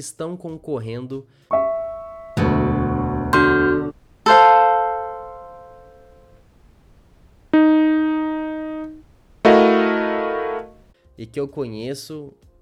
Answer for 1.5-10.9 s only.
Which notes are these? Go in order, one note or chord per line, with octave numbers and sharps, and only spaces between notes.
E5 C#6
E1 D2 B2 F#3
D3 F#4 C6 F6 G6
A4 C5 F5
D#4
A3 E4 F#4 A#4 D#5 F5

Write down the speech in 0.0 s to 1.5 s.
estão concorrendo